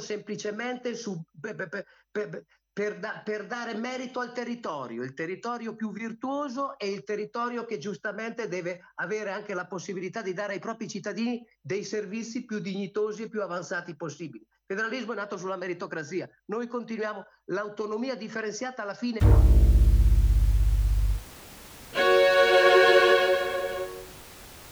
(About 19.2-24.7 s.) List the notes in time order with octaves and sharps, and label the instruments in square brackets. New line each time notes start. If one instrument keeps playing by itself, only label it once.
[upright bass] G1 C2
[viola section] F#4 A#4 C#5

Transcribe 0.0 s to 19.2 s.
semplicemente su, per, per, per, per, da, per, dare merito al territorio. Il territorio più virtuoso è il territorio che giustamente deve avere anche la possibilità di dare ai propri cittadini dei servizi più dignitosi e più avanzati possibili. Il federalismo è nato sulla meritocrazia. Noi continuiamo, l'autonomia differenziata alla fine